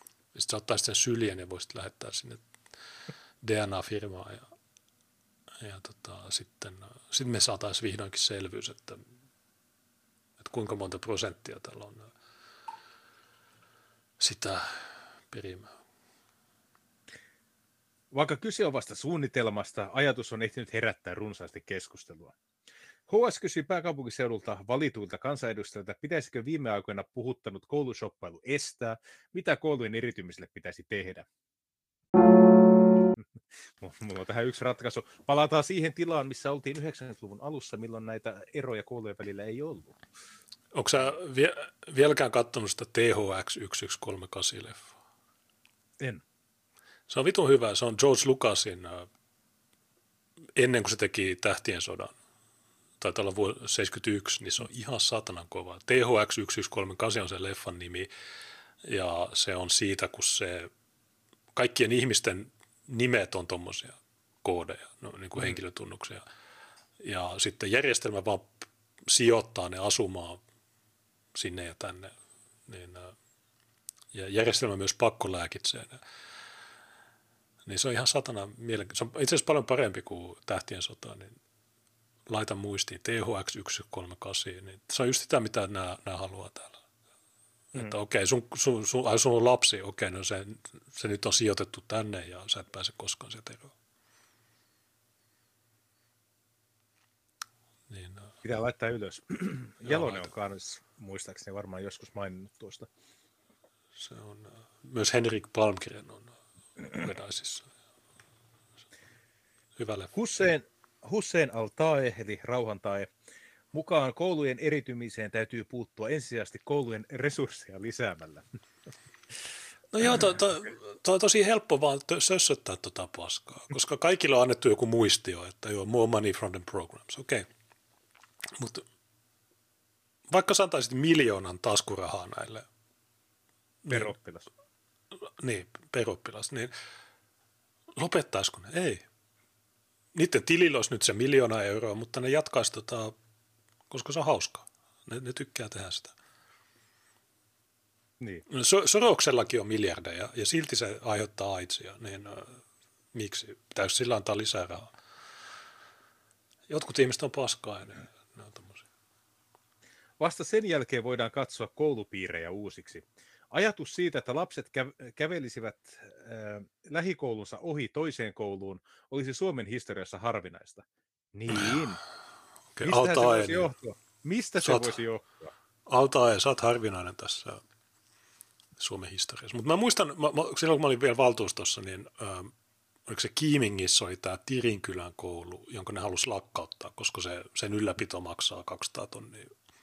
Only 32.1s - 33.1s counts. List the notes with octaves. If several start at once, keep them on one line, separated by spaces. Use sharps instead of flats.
F#3 A3 F4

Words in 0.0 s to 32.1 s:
sitten sä ottaisit sen syljen ja voisit lähettää sinne DNA-firmaan ja, ja tota, sitten, sitten me saataisiin vihdoinkin selvyys, että, että kuinka monta prosenttia tällä on sitä perimää. Vaikka kyse on vasta suunnitelmasta, ajatus on ehtinyt herättää runsaasti keskustelua. HS kysyi pääkaupunkiseudulta valituilta kansanedustajilta, pitäisikö viime aikoina puhuttanut koulushoppailu estää, mitä koulujen eritymiselle pitäisi tehdä.